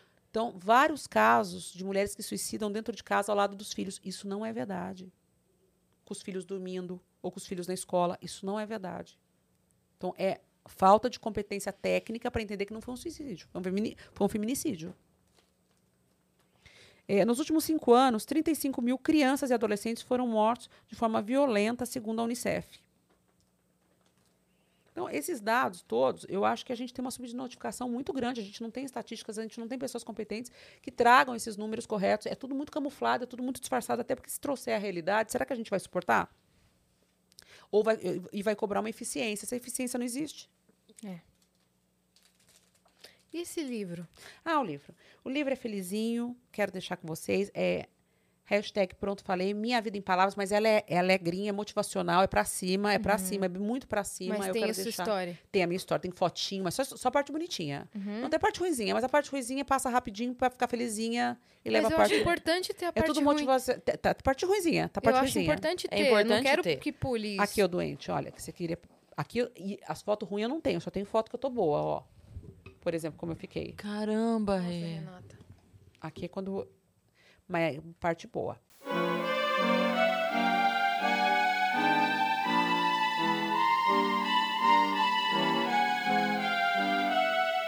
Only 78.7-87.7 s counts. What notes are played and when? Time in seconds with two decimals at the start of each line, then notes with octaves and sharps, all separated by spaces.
78.86 F3 A3 C#4 B4 C#5
79.22 C5 D5
79.58 F#3 A#3 C#4
79.93 E5 F#5
80.30 F#3 A#3 D4 F5 G5
81.01 G3 A#3 D4 F#5 G#5
81.72 D#3 G#3 B3 D4 G5 A5
82.44 F3 A#3 D4 A5 B5
83.16 E3 G#3 B3
83.52 A#5 C6
83.87 G3 A#3 D4
84.23 A5 B5
84.59 G3 A#3 D4 A#5 C6
84.95 A5 B5
85.30 E3 G3 A#3 C#4
85.66 F#5 G#5
86.03 E3 G#3 C4
86.38 F5 G5
86.74 G3 B3 D4
87.09 E5 F#5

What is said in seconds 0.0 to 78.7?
Então, vários casos de mulheres que suicidam dentro de casa ao lado dos filhos, isso não é verdade com os filhos dormindo ou com os filhos na escola. Isso não é verdade. Então, é falta de competência técnica para entender que não foi um suicídio, foi um, foi um feminicídio. É, nos últimos cinco anos, 35 mil crianças e adolescentes foram mortos de forma violenta, segundo a Unicef. Então, esses dados todos, eu acho que a gente tem uma subnotificação muito grande. A gente não tem estatísticas, a gente não tem pessoas competentes que tragam esses números corretos. É tudo muito camuflado, é tudo muito disfarçado, até porque se trouxer a realidade, será que a gente vai suportar? Ou vai, e vai cobrar uma eficiência. Essa eficiência não existe. É. E esse livro? Ah, o livro. O livro é felizinho, quero deixar com vocês. É Hashtag pronto, falei, minha vida em palavras, mas ela é, é alegrinha, motivacional, é pra cima, é pra uhum. cima, é muito pra cima. Mas tem a sua deixar... história. Tem a minha história, tem fotinho, mas só, só a parte bonitinha. Uhum. Não tem parte ruizinha, mas a parte ruizinha passa rapidinho pra ficar felizinha e mas leva a parte... eu acho importante ter a parte É tudo motivação. Tá, tá, parte ruizinha, tá parte eu ruizinha. acho importante ter, é importante não quero ter. que pule isso. Aqui, o doente, olha, que você queria... Aqui, e as fotos ruins eu não tenho, só tenho foto que eu tô boa, ó. Por exemplo, como eu fiquei. Caramba, Nossa, Renata. Aqui é quando... Mas é parte boa.